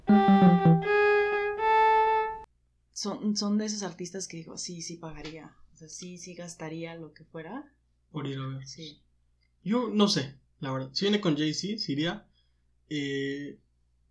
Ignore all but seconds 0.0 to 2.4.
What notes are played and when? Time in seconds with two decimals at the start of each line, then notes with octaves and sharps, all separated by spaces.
0.09 G#3 G4
0.28 G3
0.42 F#3
0.47 F3
0.65 E3
0.85 G#4
1.60 A4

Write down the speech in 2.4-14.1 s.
Son, son de esos artistas que digo, sí, sí pagaría. O sea, sí, sí gastaría lo que fuera. Por ir a ver. Sí. Yo no sé, la verdad. Si viene con Jay-Z, sí iría. Eh,